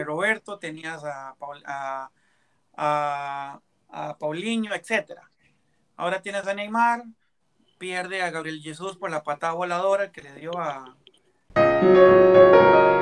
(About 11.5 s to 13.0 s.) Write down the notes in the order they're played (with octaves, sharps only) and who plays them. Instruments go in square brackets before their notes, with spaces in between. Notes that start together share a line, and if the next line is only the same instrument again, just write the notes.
[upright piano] C#2 D#5
F#3
C#5
C#2
C#2 C#5
A#4
C#2
D#5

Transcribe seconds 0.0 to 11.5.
Roberto, tenías a, a, a, Paulinho, etc. Ahora tienes a Neymar, pierde a Gabriel Jesús por la patada voladora que le dio a,